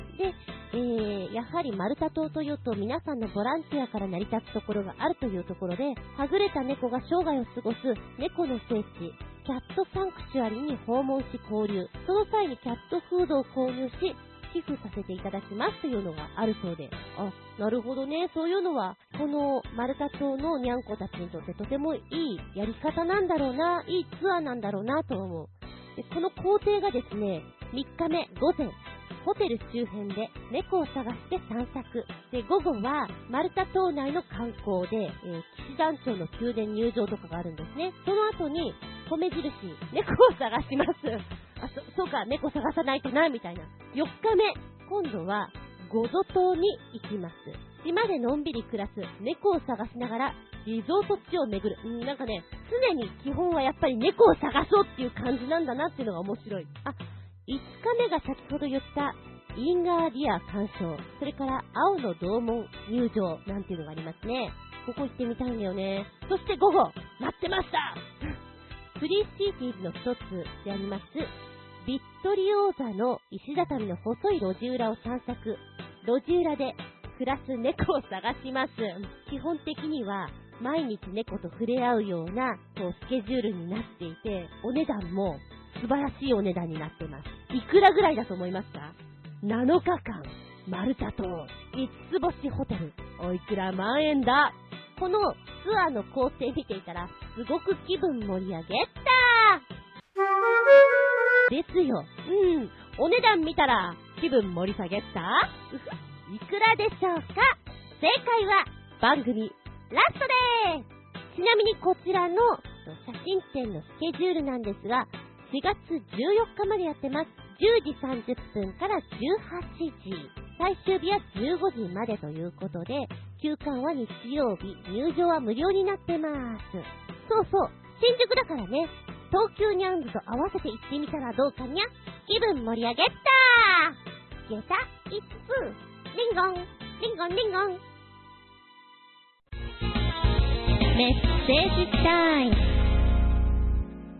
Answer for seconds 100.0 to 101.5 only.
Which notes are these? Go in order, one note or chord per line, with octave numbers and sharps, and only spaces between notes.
G4
A#4
C#5
B4
A#4
B4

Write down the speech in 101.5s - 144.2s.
ですよ。うん。お値段見たら、気分盛り下げた？いくらでしょうか？正解は、番組、ラストでーす。ちなみにこちらの写真展のスケジュールなんですが、4月14 日までやってます。10時30分から18時。最終日は15時までということで、休館は日曜日、入場は無料になってます。そうそう、新宿だからね、東急ニャンズと合わせて行ってみたらどうかにゃ気分盛り上げたー下駄 5つリンゴン、リンゴンリンゴン。メッセージタイム。